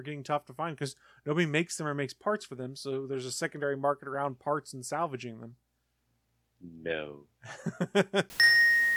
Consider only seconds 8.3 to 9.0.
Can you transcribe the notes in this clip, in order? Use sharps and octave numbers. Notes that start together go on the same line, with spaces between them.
A#6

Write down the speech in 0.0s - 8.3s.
getting tough to find because nobody makes them or makes parts for them. So there's a secondary market around parts and salvaging them. No.